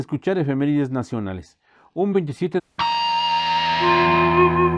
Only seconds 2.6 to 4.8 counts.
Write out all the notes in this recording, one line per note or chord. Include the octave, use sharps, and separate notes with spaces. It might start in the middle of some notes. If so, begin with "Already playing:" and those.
E2 A#5
F4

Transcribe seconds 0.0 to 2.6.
a escuchar efemérides nacionales. Un 27